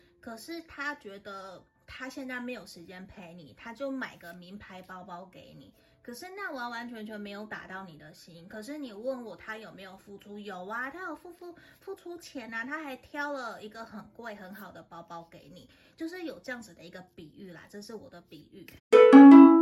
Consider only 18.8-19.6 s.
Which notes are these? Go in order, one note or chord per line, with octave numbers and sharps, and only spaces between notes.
A4 B4
C#4
E4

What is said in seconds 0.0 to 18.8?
可是他觉得他现在没有时间陪你，他就买个名牌包包给你。可是那完完全全没有打到你的心。可是你问我他有没有付出？有啊，他有付付付出钱啊，他还挑了一个很贵很好的包包给你，就是有这样子的一个比喻啦。这是我的比喻，